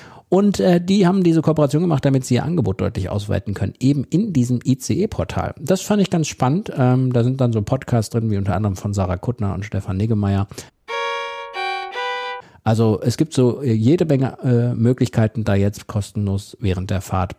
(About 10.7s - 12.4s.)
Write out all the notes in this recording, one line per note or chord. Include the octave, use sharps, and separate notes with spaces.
A#4 C#5
F#4 G5
G4 B4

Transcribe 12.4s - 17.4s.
Also es gibt so äh, jede Menge äh, Möglichkeiten, da jetzt kostenlos während der Fahrt